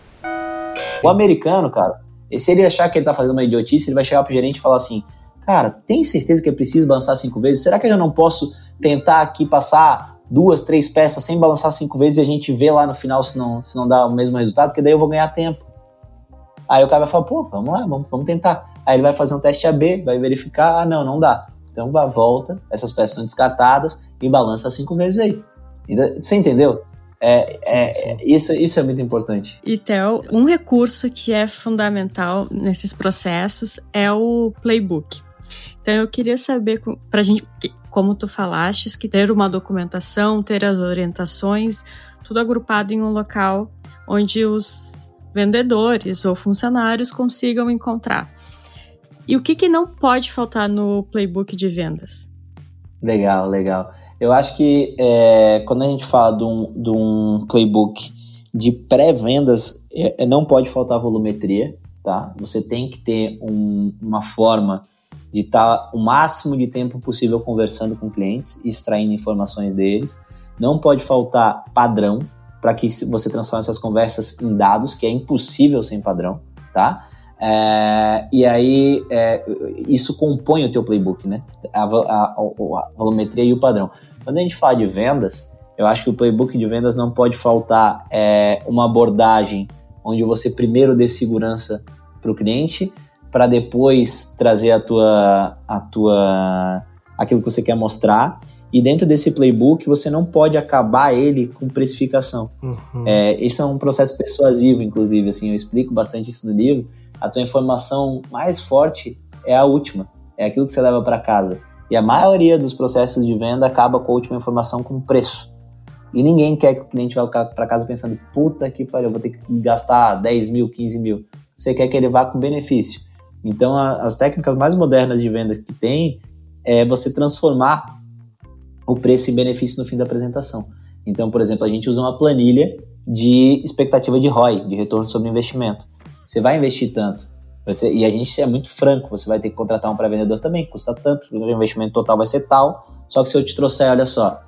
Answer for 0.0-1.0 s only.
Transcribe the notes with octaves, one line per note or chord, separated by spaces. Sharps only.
E4 D#5 F#5
B4 C#5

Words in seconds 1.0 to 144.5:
O americano, cara, se ele achar que ele tá fazendo uma idiotice, ele vai chegar pro gerente e falar assim: cara, tem certeza que é preciso balançar cinco vezes? Será que eu já não posso tentar aqui passar duas, três peças sem balançar cinco vezes e a gente vê lá no final se não, se não dá o mesmo resultado? Porque daí eu vou ganhar tempo. Aí o cara vai falar, pô, vamos lá, vamos, vamos tentar. Aí ele vai fazer um teste AB, vai verificar, ah, não, não dá. Então vai, volta, essas peças são descartadas e balança cinco vezes aí. Você entendeu? É, é, isso, isso é muito importante. E, Theo, um recurso que é fundamental nesses processos é o playbook. Então eu queria saber para a gente, como tu falaste, que ter uma documentação, ter as orientações, tudo agrupado em um local onde os vendedores ou funcionários consigam encontrar. E o que, que não pode faltar no playbook de vendas? Legal, legal. Eu acho que é, quando a gente fala de um, de um playbook de pré-vendas, é, não pode faltar volumetria, tá? Você tem que ter um, uma forma de estar tá o máximo de tempo possível conversando com clientes extraindo informações deles. Não pode faltar padrão para que você transforme essas conversas em dados, que é impossível sem padrão, tá? É, e aí é, isso compõe o teu playbook, né? A, a, a, volumetria e o padrão. Quando a gente fala de vendas, eu acho que o playbook de vendas não pode faltar é, uma abordagem onde você primeiro dê segurança para o cliente, para depois trazer a tua, a tua, aquilo que você quer mostrar. E dentro desse playbook você não pode acabar ele com precificação. Uhum. É, isso é um processo persuasivo, inclusive. Assim, eu explico bastante isso no livro. A tua informação mais forte é a última, é aquilo que você leva para casa. E a maioria dos processos de venda acaba com a última informação com preço. E ninguém quer que o cliente vá para casa pensando, puta que pariu, vou ter que gastar 10 mil, 15 mil. Você quer que ele vá com benefício. Então, a, as técnicas mais modernas de venda que tem é você transformar o preço e benefício no fim da apresentação. Então, por exemplo, a gente usa uma planilha de expectativa de ROI, de retorno sobre investimento. Você vai investir tanto. e a gente é muito franco, você vai ter que contratar um pré-vendedor também, custa tanto, o investimento total vai ser tal, Só que se eu te trouxer, olha só,